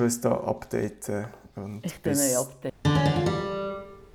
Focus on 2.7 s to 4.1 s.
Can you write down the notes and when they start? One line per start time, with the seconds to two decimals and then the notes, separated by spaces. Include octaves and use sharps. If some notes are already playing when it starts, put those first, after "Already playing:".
2.85 D3
2.95 C#4
3.06 D3
3.16 F4
3.26 G3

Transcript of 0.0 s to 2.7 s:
uns da updaten. Und Ich bis updaten.